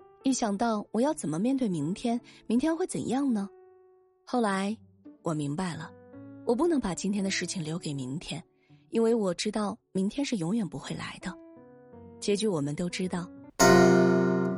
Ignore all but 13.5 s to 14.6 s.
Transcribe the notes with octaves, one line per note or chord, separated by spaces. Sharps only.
F#2 C3 F4 F#5 A#5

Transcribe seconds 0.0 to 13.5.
一想到我要怎么面对明天，明天会怎样呢？后来我明白了，我不能把今天的事情留给明天，因为我知道明天是永远不会来的。结局我们都知道，